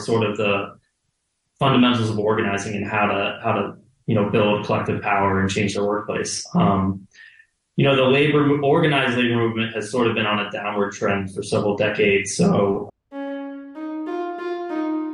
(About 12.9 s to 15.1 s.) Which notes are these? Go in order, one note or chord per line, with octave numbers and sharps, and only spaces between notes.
C#4
D#4
F4
F4
D#4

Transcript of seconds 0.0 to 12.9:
sort of the fundamentals of organizing and how to how to you know, build collective power and change their workplace. Um, you know, the labor, organized labor movement has sort of been on a downward trend for several decades. So,